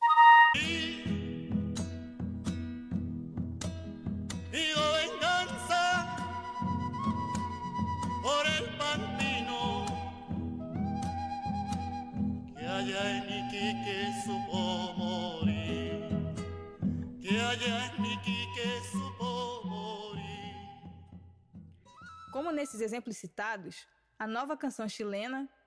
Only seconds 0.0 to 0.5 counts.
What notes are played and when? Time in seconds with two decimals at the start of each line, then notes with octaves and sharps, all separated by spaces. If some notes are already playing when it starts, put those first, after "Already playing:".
0.02 A#5
0.09 D#6
0.16 A#5